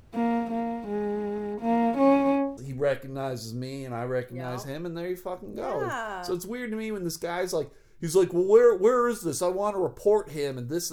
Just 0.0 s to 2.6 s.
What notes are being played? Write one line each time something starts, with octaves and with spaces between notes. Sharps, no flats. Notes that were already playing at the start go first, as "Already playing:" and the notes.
A#3
A#3
G#3
A#3
C#4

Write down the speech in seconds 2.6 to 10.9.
He recognizes me, and I recognize Yeah. him, and there you fucking go. Yeah. So it's weird to me when this guy's like, he's like, well, where where is this? I want to report him, and this.